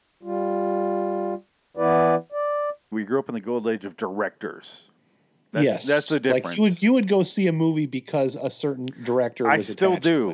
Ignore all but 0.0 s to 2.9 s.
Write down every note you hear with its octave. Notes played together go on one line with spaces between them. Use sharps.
G3 F4
E3 B3 E4 B4 D5
D5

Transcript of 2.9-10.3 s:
We grew up in the golden age of directors. That's, yes, that's the difference. Like you would you would go see a movie because a certain director. I still attached to it.